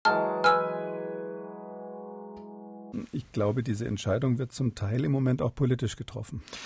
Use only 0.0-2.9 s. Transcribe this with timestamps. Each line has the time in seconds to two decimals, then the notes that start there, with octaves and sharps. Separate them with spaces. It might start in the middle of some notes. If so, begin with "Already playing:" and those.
0.05 E3 F#3 G#3 A5 F6
0.44 B4 G#5 E6 F6